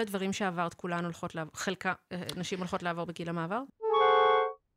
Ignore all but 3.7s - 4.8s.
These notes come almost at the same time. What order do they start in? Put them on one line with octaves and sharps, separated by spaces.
A4 G#4 C#6 C5 F#5